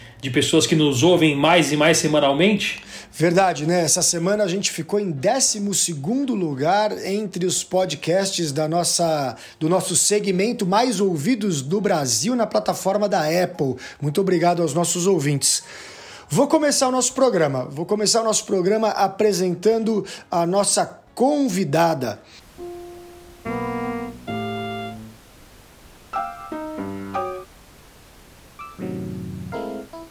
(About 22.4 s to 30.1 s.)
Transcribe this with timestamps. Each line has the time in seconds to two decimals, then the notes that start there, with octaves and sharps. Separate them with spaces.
22.58 F4
23.46 B1 A#3 B3
24.28 A2 G4 F5
26.13 F5 G5 D6 E6
26.52 D#4
26.78 G2
27.14 F#4 C#5 G5 D6 D#6
28.59 D6 E6
28.79 F#2 A2 C3 D#3 F#3
29.52 G#3 A3 C4 E4 A#4 F5
29.93 E4